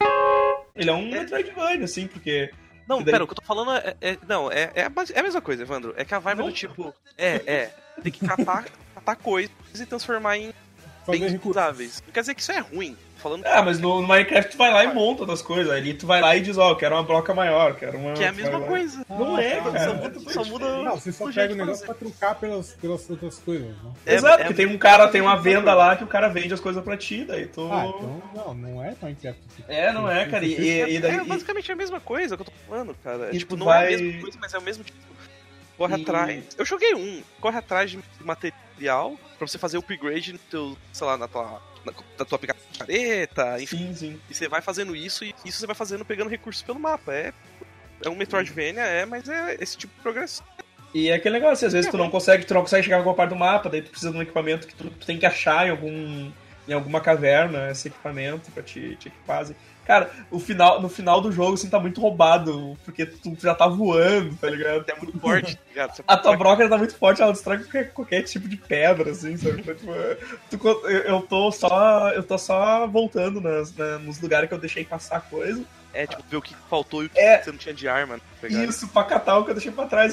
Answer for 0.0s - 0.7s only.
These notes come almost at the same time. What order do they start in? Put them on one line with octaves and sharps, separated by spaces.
G#4 C#5 C5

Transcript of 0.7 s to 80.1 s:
Ele é um é- Metroidvania, assim, porque. Não, daí- pera, o que eu tô falando é. é- não, é, é, é a mesma coisa, Evandro. É que a vibe Não. do tipo. É, é. Tem que catar, catar coisas e transformar em Recursos. usáveis. Não quer dizer que isso é ruim. Falando Ah, mas no, no Minecraft tu vai lá e monta outras coisas. Ali tu vai lá e diz, ó, eu quero uma bloca maior, quero uma. que é a mesma coisa. Não é, Ah, cara. só é muda- só. Não, você só pega o negócio pra trocar pelas, pelas outras coisas, né? É- Exato, é- porque tem um cara, tem uma venda lá que o cara vende as coisas pra ti, daí tu. Ah, então não, não é Minecraft. É, não é, cara. E, e, daí. É basicamente a mesma coisa que eu tô falando, cara. E tipo, não é vai- a mesma coisa, mas é o mesmo tipo. Corre E- atrás. Eu joguei um, corre atrás de material pra você fazer upgrade no teu, sei lá, na tua. Na, tua picareta, enfim. Sim, sim. E você vai fazendo isso e isso você vai fazendo pegando recursos pelo mapa. É, é um Metroidvania, é, mas é esse tipo de progresso. E é aquele negócio, às vezes tu não consegue, tu não consegue chegar em alguma parte do mapa, daí tu precisa de um equipamento que tu, tu tem que achar em algum. em alguma caverna esse equipamento pra te, te equipar. Cara, o final, no final do jogo, assim, tá muito roubado, porque tu já tá voando, tá ligado? É muito forte, tá ligado? Você A tua broca tá muito forte, ela destrói qualquer, qualquer tipo de pedra, assim, sabe? Então, tipo, é, tu eu, tô só. Eu tô só voltando nas, na- nos lugares que eu deixei passar coisa. É, tipo, ver o que faltou e o que É. você não tinha de arma. né, pegar. Isso, pra catar o que eu deixei pra trás.